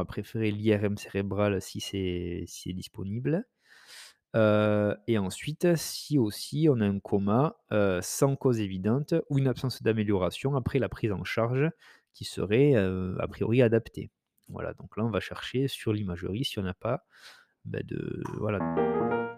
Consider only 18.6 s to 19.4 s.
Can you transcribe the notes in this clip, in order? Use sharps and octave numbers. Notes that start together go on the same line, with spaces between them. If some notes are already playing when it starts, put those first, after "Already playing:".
Already playing: E2
A#3 G4
G#4
A#2
A#4